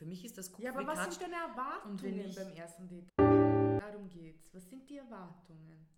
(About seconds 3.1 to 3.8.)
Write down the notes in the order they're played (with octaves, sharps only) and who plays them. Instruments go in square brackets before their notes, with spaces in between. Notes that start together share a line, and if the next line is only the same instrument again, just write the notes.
[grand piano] A2 D4 G4